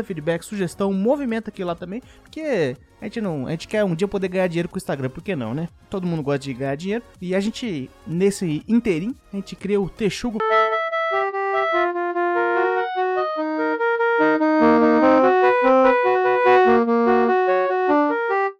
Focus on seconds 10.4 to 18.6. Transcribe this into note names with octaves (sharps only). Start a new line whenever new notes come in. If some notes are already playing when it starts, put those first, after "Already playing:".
Already playing: A4
E5
E5
E5
G4
G4
E5
F4
F4
F4
A#4
F#4
F#5
F#4
D#5
D#4
A#4
A#4
A#4
D#4
D#4
A#3
D#4
C4
F#4
B4
C4
B4
F#4
B4
F#4
A#3
A#3
F#4
F#4
C#5
F#4
D4
A#4
G4